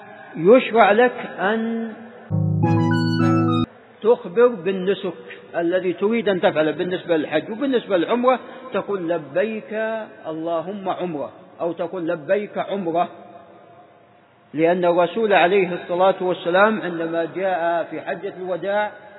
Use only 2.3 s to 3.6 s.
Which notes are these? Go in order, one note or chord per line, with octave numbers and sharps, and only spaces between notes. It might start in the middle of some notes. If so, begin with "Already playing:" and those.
Already playing: G#2 D#3 F#3
A2 E3 B3 E4 G#5
B5
F#6
F#6
A2 E3 B3 E4 E6
D#6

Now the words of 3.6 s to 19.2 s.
تخبر بالنسك الذي تريد أن تفعله بالنسبة للحج وبالنسبة للعمرة تقول لبيك اللهم عمرة أو تقول لبيك عمرة. لأن الرسول عليه الصلاة والسلام عندما جاء في حجة الوداع